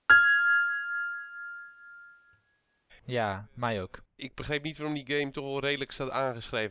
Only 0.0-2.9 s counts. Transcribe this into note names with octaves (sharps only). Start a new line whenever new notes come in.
F6 G#6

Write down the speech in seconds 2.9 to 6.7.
Ja, mij ook. Ik begreep niet waarom die game toch wel redelijk staat aangeschreven.